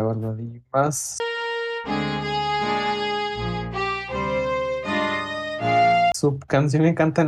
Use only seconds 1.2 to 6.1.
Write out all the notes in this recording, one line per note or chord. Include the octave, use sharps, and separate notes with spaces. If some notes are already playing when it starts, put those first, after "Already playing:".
Already playing: A#4
D2 D3 G#3 C4 G#4
G#4
A#2 G#3 D4
A#1 A#2 F3
G4
D2 C3 G3 C5
G#2 G3 D4 F4 D#5
A#1 A#2 F3 G#3 D4 F5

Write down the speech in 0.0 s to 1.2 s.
verdad. Y más